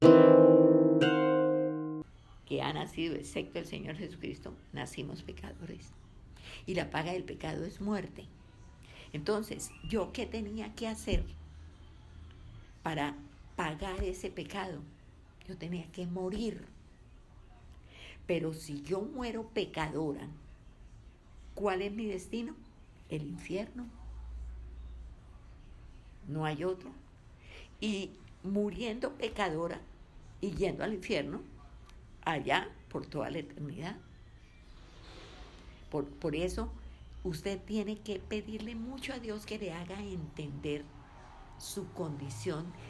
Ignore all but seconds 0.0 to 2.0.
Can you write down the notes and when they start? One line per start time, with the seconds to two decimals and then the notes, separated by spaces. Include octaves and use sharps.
0.02 D#3 E3 C4
1.01 C5 F5 F#5